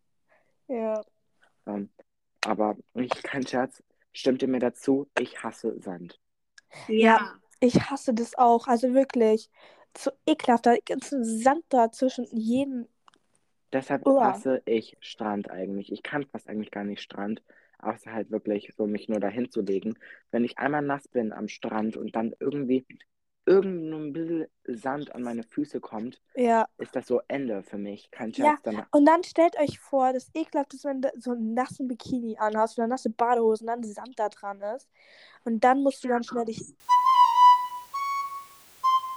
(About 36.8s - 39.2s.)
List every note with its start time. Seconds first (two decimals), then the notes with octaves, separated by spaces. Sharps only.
36.89 B5
37.04 C6
37.14 B5
37.24 A#5
37.35 B5
37.94 C#6
38.84 C6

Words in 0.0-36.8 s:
Ja. Ähm, aber ich, kein Scherz, stimmt ihr mir dazu? Ich hasse Sand. Ja. Ich hasse das auch. Also wirklich. So ekelhaft. Da ist ein Sand da zwischen jedem. Deshalb Uah. hasse ich Strand eigentlich. Ich kann fast eigentlich gar nicht Strand, außer halt wirklich so mich nur dahin zu legen. Wenn ich einmal nass bin am Strand und dann irgendwie irgendein bisschen Sand an meine Füße kommt, Ja. ist das so Ende für mich. Kein Ja. Scherz. Dann, Und dann stellt euch vor, das ekelhaft ist, wenn du so einen nassen Bikini anhast oder nasse Badehose und dann Sand da dran ist. Und dann musst du dann schnell dich